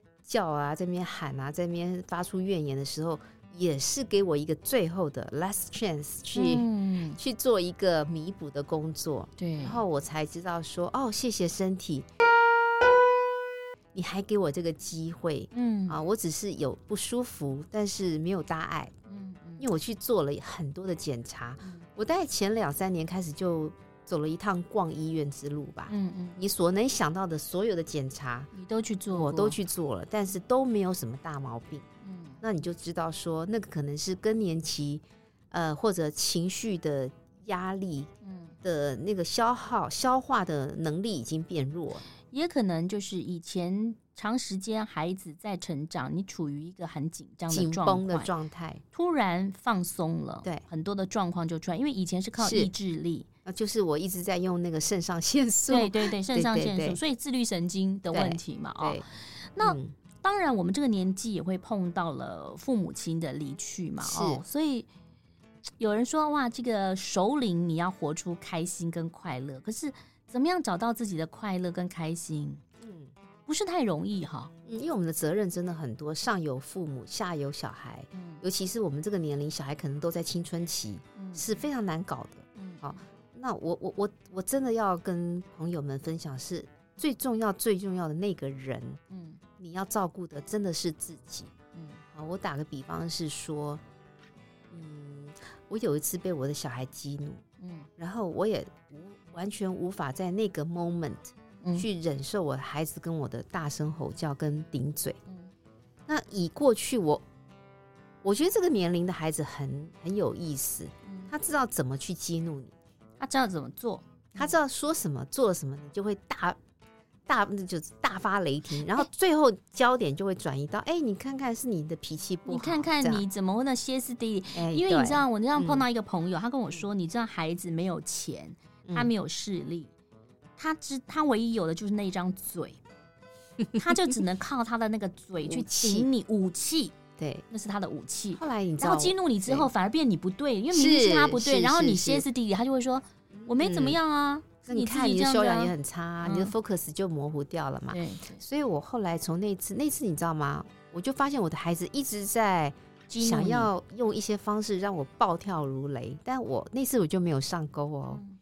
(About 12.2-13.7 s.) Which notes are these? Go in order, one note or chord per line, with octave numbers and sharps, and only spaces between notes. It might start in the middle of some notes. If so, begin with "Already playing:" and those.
Already playing: A#4
B4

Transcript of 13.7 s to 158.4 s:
你还给我这个机会，嗯。啊，我只是有不舒服，但是没有大碍，嗯，嗯，因为我去做了很多的检查，嗯、我大概前两三年开始就走了一趟逛医院之路吧，嗯嗯，你所能想到的所有的检查，你都去做，我都去做了，但是都没有什么大毛病。嗯。那你就知道说，那个可能是更年期，呃，或者情绪的压力，嗯，的那个消耗、消化的能力已经变弱，也可能就是以前长时间孩子在成长，你处于一个很紧张、紧绷的状态，突然放松了，对，很多的状况就出来。因为以前是靠意志力，啊，就是我一直在用那个肾上腺素，对对 对，肾上腺素，所以自律神经的问题嘛，哦，那。嗯。当然，我们这个年纪也会碰到了父母亲的离去嘛，哦，所以有人说哇，这个首领你要活出开心跟快乐，可是怎么样找到自己的快乐跟开心，嗯，不是太容易哈，嗯，因为我们的责任真的很多，上有父母，下有小孩，嗯，尤其是我们这个年龄，小孩可能都在青春期，嗯，是非常难搞的，嗯，好，那我我我我真的要跟朋友们分享是。最重要、最重要的那个人，嗯，你要照顾的真的是自己，嗯，好，我打个比方是说，嗯，我有一次被我的小孩激怒，嗯，然后我也无 完全无法在那个 moment 去忍受我的孩子跟我的大声吼叫跟顶嘴，嗯，那以过去我，我觉得这个年龄的孩子很很有意思，他知道怎么去激怒你，他知道怎么做，他知道说什么做什么，你就会大。大就是大发雷霆，然后最后焦点就会转移到，哎、欸，你看看是你的脾气不好，你看看你怎么会那歇斯底里？欸、因为你知道，我那样碰到一个朋友，嗯、他跟我说，你知道孩子没有钱，他没有势力，嗯、他只他唯一有的就是那一张嘴，他就只能靠他的那个嘴去请你武器，对，那是他的武器。后来你知道，然后激怒你之后，反而变你不对，因为明明是他不对，然后你歇斯底里，他就会说，我没怎么样啊。嗯那你看，你的修养也很差，你的 focus 就模糊掉了嘛。对，所以我后来从那次，那次你知道吗？我就发现我的孩子一直在想要用一些方式让我暴跳如雷，但我那次我就没有上钩哦。